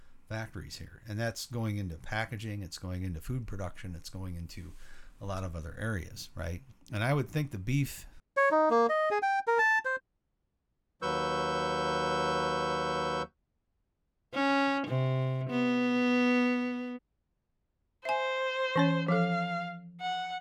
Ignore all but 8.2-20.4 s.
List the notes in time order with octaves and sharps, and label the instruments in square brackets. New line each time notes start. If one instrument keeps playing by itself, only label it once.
[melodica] C#5
D#4
A#3
D#5
G#4
G5
A#4
A5
C5
[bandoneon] D#2 F#3 B4 C#6 E6 G6
[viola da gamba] C#4
C3
B3
[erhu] C5 [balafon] E5 G#5
[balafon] E3 C#4 C#5
[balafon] F3 A4 [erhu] F5
[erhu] F#5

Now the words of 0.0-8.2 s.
factories here. And that's going into packaging, it's going into food production, it's going into a lot of other areas, right? And I would think the beef